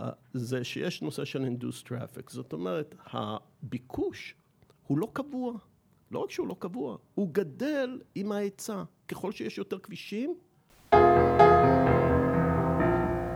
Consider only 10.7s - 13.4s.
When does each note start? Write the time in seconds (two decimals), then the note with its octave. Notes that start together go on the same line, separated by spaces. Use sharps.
10.92 F1 F4 G#4
11.16 F1
11.39 E2 F4 G#4
11.63 C3
11.86 F1
12.10 F1
12.33 E2
12.57 C3
12.80 A#1
13.03 A#1